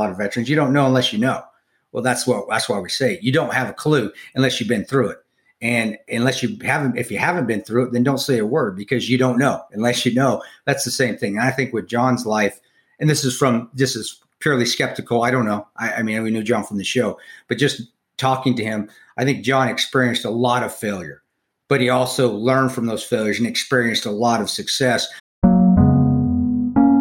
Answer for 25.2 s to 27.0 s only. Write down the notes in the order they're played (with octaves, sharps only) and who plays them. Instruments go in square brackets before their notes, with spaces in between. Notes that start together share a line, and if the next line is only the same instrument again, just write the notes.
[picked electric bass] F#3 A#3
F2 C#3 G#3 B3
A#3 C#4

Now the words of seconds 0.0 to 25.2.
lot of veterans. You don't know unless you know. Well, that's what that's why we say you don't have a clue unless you've been through it. And unless you haven't, if you haven't been through it, then don't say a word because you don't know unless you know. That's the same thing. And I think with John's life, and this is from this is purely skeptical. I don't know. I, I mean, we knew John from the show, but just talking to him, I think John experienced a lot of failure but he also learned from those failures and experienced a lot of success.